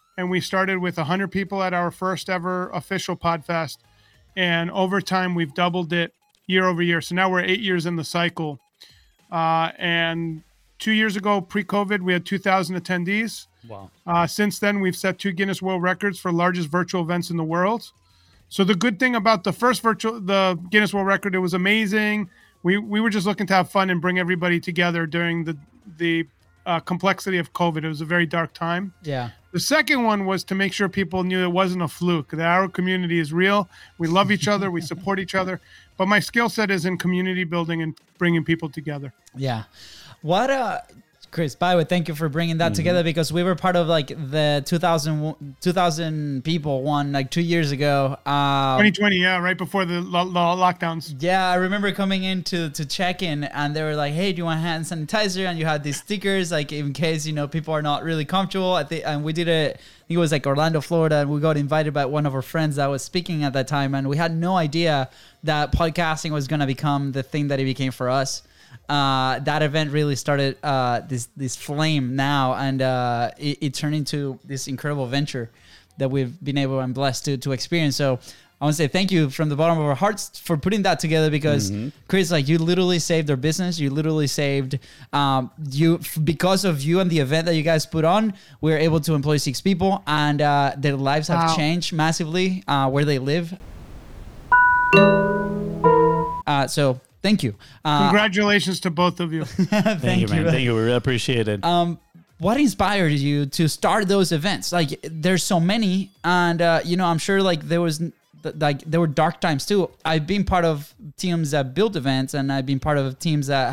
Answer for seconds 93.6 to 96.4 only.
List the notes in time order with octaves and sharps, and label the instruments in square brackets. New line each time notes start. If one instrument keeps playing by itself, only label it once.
[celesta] B5 F#6
[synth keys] E3 G#3 [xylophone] G4 D5
[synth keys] E3 A#4 [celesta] B5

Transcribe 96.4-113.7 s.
Uh, so thank you. Uh, Congratulations to both of you. thank, Thank, you, man. Thank you. We really appreciate it. um, what inspired you to start those events? Like, there's so many, and uh, you know, I'm sure like there was like there were dark times too. I've been part of teams that build events, and I've been part of teams that